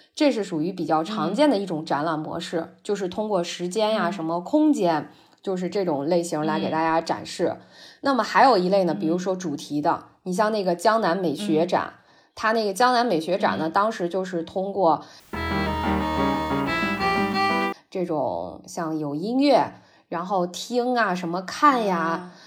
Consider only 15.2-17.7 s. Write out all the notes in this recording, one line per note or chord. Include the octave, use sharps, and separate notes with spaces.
E1 E4
D#2 D#3 G3
E1 D#4
D#2 D#3 G3
D#2 D#4
C#3 G3 C#4 G#4
D#2
C#3 G3 C#4 G#4
A#1 E4
G#2 G3
A#1 G4
G#2 G3
G#2 G4
G3 B3 E4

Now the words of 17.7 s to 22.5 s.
这种像有音乐，然后听啊、什么看呀。